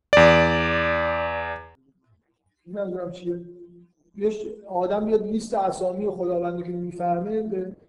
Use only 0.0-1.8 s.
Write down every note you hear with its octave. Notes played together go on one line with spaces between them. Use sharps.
E2 D5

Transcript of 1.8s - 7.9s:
منظورم چیه؟ یه آدم بیاد لیست اسامی خداوند که می‌فهمه